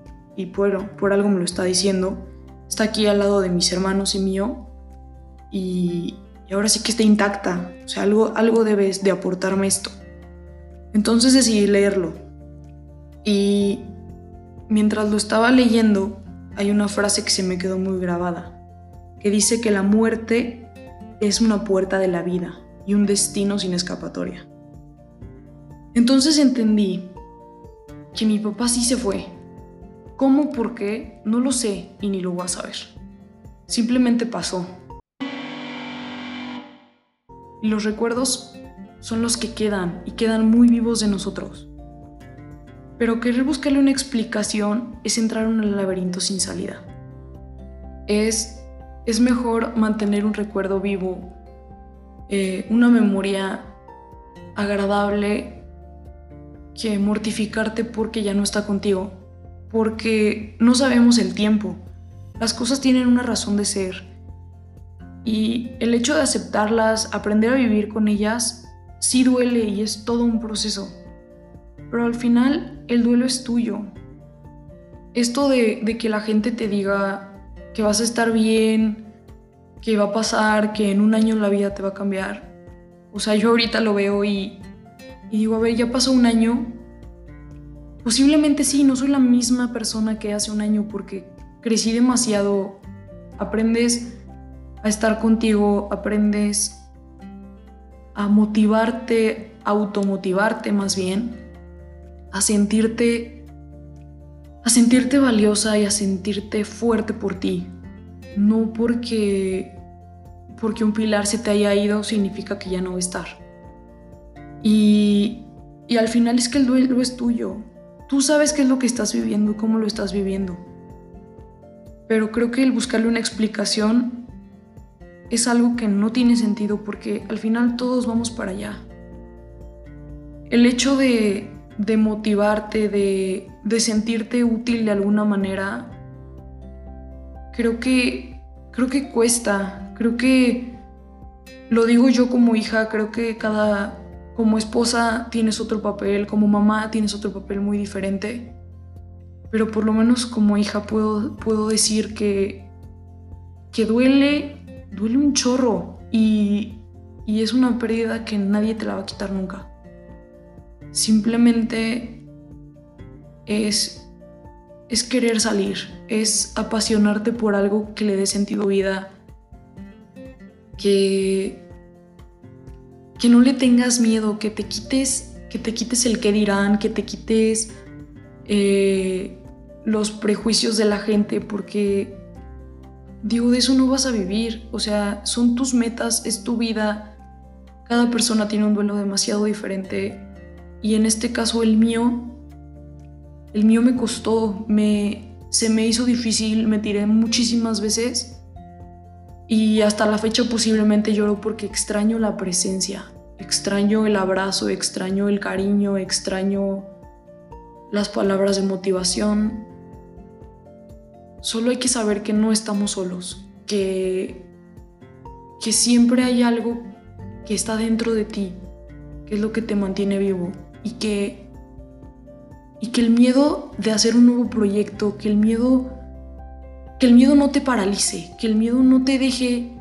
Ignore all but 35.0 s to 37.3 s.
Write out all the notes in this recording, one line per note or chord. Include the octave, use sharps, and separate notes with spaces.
B3 C#4 D4